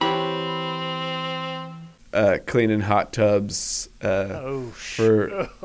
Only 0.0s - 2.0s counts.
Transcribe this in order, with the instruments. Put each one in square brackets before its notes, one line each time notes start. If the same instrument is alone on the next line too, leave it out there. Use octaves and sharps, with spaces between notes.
[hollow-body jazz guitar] E3 [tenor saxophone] C4 [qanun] G4 C#5 F#5 [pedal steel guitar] B5